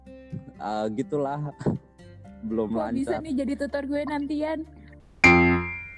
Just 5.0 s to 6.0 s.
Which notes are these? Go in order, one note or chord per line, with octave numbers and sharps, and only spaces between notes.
F2 C7 D7